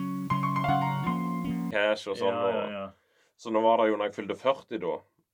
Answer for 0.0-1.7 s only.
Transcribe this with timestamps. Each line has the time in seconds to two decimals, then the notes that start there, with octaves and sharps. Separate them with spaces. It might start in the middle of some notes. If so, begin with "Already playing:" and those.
Already playing: C#3 F#3 C#4 C#6
0.30 C#3 F#3 C#4 C6
0.43 C#6
0.56 C6
0.64 F5
0.68 C#3 F#3 C#4 F#5
0.82 A#5
1.06 F3 A#3 C#4 C6
1.44 F3 A#3 C#4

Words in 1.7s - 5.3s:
Cash og sånn. ja, ja, ja. så nå var det jo når jeg fylte 40 da